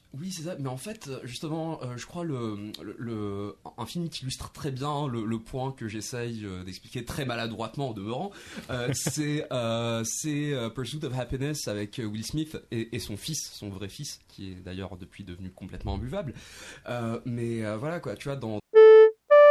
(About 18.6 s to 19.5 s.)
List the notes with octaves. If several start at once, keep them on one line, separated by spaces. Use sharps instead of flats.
A4
D5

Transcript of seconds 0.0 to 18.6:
Oui, c'est ça. Mais en fait, euh, justement, euh, je crois le, le, le- un film qui illustre très bien le, le point que j'essaye euh, d'expliquer très maladroitement en demeurant, euh, c'est euh, c'est euh, Pursuit of Happiness avec Will Smith et, et son fils, son vrai fils, qui est d'ailleurs depuis devenu complètement imbuvable. Euh, mais euh, voilà quoi, tu vois, dans,